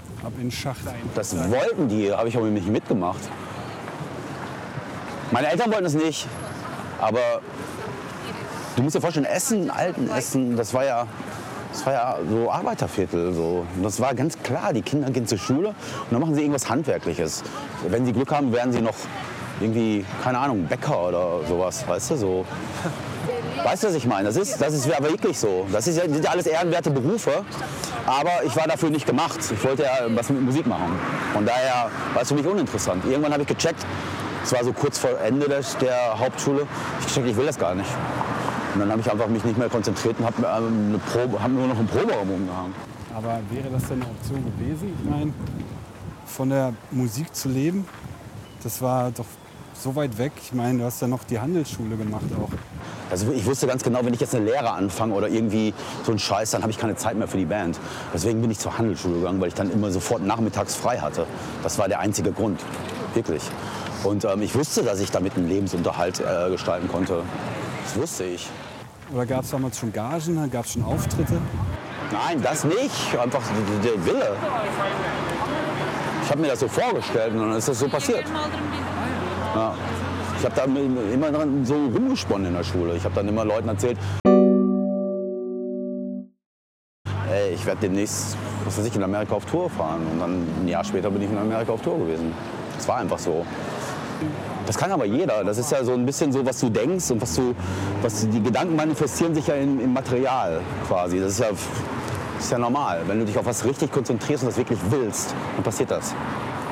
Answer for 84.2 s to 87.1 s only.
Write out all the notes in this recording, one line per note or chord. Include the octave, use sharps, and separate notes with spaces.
G3 B3 F#4 D5